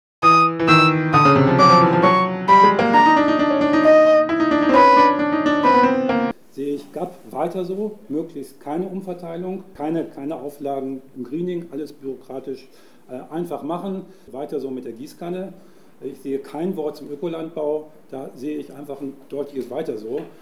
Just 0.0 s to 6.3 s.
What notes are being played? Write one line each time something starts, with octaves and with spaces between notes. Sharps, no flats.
E3 D#6
E3
D#3 E6
D3 D#6
C#3
C3
F3
F#3 D6
F3
E3
F3
F#3 C#6
G3 B5
G#3
A#3
D4 A#5
D#4
D4
D#4
D4
C#4
D4
D#4
D#5
E4
D#4
D4
D#4
C4
C#4 B4
D4
D4
D#4
D4
C4 B4
B3
C4
A#3